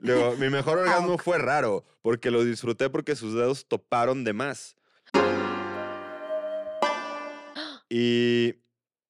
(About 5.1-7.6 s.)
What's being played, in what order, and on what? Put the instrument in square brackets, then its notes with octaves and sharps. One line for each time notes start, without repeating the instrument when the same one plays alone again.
[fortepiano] G2 F4 C5 [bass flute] B3 [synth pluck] G#4 C#5 A#5
[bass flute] D#5
[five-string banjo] D4 [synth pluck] B5 G6 A6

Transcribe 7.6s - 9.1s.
Y...